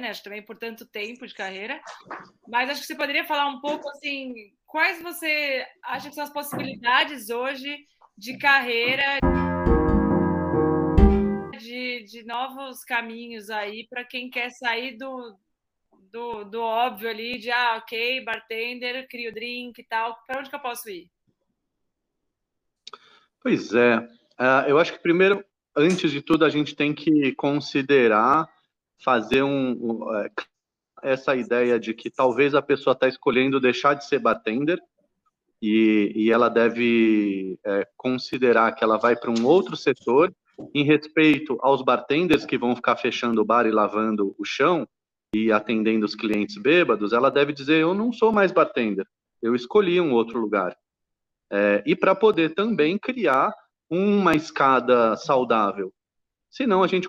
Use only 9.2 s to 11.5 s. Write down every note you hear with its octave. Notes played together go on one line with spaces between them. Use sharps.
F2 B3
D#3 B3
G#3
F2
D#3
G#3 G4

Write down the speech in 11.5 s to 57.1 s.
de, de novos caminhos aí para quem quer sair do, do, do óbvio ali, de ah, ok, bartender, crio drink e tal. Para onde que eu posso ir? Pois é. Uh, eu acho que primeiro, antes de tudo, a gente tem que considerar fazer um, um é, essa ideia de que talvez a pessoa está escolhendo deixar de ser bartender e, e ela deve é, considerar que ela vai para um outro setor em respeito aos bartenders que vão ficar fechando o bar e lavando o chão e atendendo os clientes bêbados, ela deve dizer: Eu não sou mais bartender, eu escolhi um outro lugar. É, e para poder também criar uma escada saudável. Senão a gente